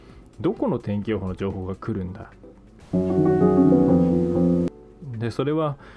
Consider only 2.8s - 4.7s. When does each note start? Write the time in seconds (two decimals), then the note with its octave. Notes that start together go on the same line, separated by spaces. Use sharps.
2.93 F#2
3.10 F#4
3.17 D#3
3.25 F#4
3.41 F#2 G#4
3.57 C#4
3.64 D#3
3.72 B3
3.88 F2
4.11 F3
4.35 F2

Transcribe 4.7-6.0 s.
で、それは、